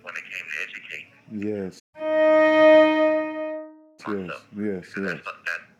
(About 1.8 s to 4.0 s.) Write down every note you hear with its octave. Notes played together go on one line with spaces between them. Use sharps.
D#4 D#5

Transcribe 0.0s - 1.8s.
when it came to educate. Yes,